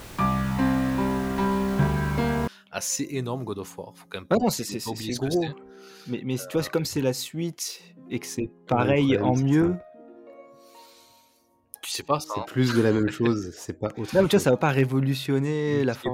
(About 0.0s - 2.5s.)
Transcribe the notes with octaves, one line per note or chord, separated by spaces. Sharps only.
C2 D6
C4
G3
G3
D2
A#3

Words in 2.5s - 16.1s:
assez énorme God of War. Faut quand même Ah non, c'est ce que gros. Mais, mais tu vois, c'est comme c'est la suite et que c'est pareil en mieux. Sais pas ça. C'est hein. plus de la même chose, c'est pas autre Non, mais tu vois, ça va pas révolutionner la Tu sais fin.